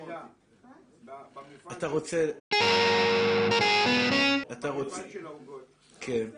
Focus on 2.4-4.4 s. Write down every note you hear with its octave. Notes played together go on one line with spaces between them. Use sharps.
G#4
G#2 F#3 A#4
A#4
G#4
B3
C#4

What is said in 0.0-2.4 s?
שאלה. ב- במפעל אתה רוצה,